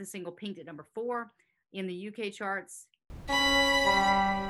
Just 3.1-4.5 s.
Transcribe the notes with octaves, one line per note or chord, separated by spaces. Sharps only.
C#4 B5
G3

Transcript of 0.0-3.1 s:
single peaked at number four in the UK charts,